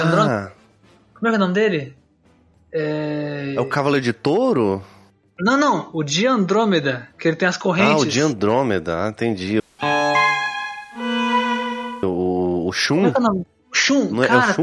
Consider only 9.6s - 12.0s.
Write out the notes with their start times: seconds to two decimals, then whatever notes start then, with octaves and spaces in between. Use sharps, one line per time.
9.83 D3 G#5
10.15 C6
10.95 A#3 B4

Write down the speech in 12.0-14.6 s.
O, o Shun. Como é que é o nome? Shun, não cara, é, é o Shun?